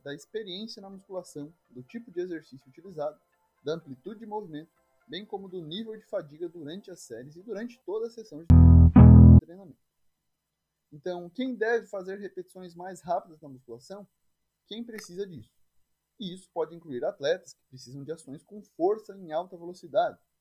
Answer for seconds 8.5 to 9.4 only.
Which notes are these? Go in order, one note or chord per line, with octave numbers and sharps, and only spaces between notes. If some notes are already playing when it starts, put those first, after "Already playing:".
Already playing: E1 E2 B2
E2 B2 G#3 B3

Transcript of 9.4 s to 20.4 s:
treinamento. Então, quem deve fazer repetições mais rápidas na musculação? Quem precisa disso. E isso pode incluir atletas que precisam de ações com força em alta velocidade,